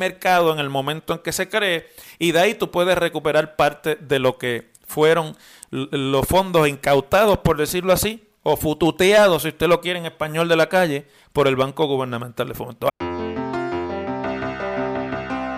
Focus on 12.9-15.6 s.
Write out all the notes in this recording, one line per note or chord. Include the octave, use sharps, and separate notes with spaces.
F2
A3
C3
F4
F2
G3
C3
C2
C2
G3
C3
C2
C2
C4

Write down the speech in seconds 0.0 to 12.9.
mercado en el momento en que se cree y de ahí tú puedes recuperar parte de lo que fueron los fondos incautados, por decirlo así, o fututeados, si usted lo quiere en español de la calle, por el Banco Gubernamental de Fomento.